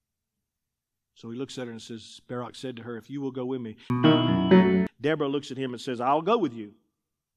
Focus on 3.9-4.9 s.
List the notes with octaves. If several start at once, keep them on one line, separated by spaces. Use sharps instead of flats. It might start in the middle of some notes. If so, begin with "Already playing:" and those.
Already playing: B2
D#3 E4
F#2
F#3 A3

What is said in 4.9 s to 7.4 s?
Deborah looks at him and says, I'll go with you.